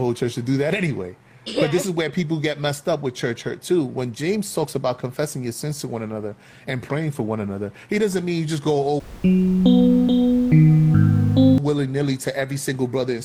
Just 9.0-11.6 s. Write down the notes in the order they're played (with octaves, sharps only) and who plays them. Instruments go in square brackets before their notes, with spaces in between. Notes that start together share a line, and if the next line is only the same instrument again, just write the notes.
[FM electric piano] F#3
B3
B3
D#3
G#2
C4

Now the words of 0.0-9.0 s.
whole church to do that anyway. But this is where people get messed up with church hurt too. When James talks about confessing your sins to one another and praying for one another, he doesn't mean you just go all